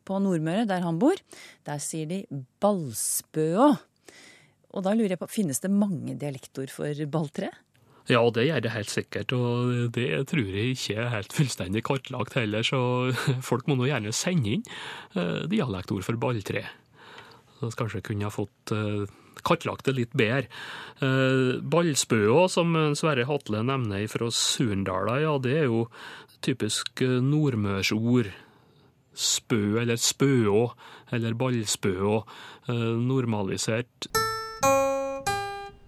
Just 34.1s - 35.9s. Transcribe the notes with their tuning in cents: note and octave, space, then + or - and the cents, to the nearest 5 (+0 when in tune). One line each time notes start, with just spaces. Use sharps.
A4 +15
C#4 -35
G4 +35